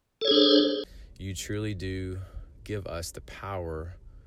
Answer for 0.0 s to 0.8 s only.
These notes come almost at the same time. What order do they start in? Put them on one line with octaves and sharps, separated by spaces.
A4 C#5 G#4 D4 C5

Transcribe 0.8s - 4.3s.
you truly do give us the power